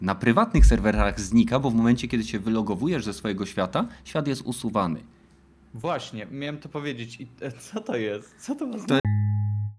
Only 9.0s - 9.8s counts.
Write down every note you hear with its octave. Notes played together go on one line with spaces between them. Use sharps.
G#2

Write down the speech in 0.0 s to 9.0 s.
Na prywatnych serwerach znika, bo w momencie, kiedy się wylogowujesz ze swojego świata, świat jest usuwany. Właśnie, miałem to powiedzieć. I e, co to jest? Co to ma To znaczyć?